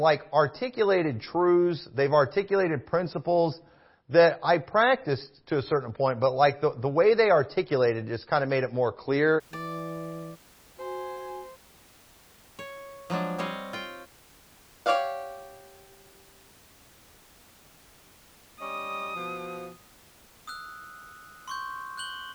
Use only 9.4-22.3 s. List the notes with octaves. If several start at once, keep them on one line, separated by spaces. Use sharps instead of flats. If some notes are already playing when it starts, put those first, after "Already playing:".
E3 D5
F#4 C5 G#5
C#5
F3 F#3 G#3 D4
G3 C4 C#5 D#5 F5
F4 G5
G4 C#5 D5 F5 F#5
G3 C#4 D#5 D#6
B2 F3
D#6 E6 F#6
C6 C#6 G6
F#6 G6 F#7 G7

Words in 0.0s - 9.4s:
like articulated truths, they've articulated principles that I practiced to a certain point, but like the, the way they articulated just kind of made it more clear